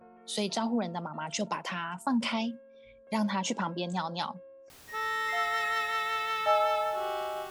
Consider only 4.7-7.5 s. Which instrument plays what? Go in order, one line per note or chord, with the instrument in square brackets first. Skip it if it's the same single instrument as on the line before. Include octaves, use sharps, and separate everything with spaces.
[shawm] A4 [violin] A#6
[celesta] F5 E6 C7
D#5 G#5 E6
[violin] F#4 G4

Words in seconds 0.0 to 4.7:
所以招呼人的妈妈就把它放开，让它去旁边尿尿。